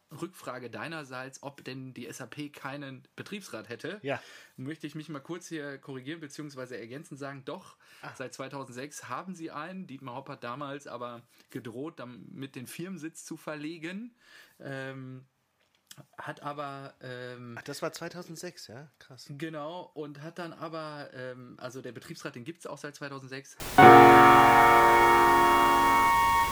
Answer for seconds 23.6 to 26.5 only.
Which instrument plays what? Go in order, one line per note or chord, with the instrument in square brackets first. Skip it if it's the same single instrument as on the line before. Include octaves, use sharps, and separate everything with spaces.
[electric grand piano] A#2 C#3 [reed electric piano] F#5 [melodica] A#5 C#6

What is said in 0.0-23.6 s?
Rückfrage deinerseits, ob denn die SAP keinen Betriebsrat hätte, ja. möchte ich mich mal kurz hier korrigieren bzw. ergänzen sagen, doch, ah. seit 2006 haben sie einen. Dietmar Hopp hat damals aber gedroht, damit den Firmensitz zu verlegen. Ähm, hat aber. Ähm, Ach, das war 2006, ja? Krass. Genau, und hat dann aber, ähm, also der Betriebsrat, den gibt es auch seit 2006,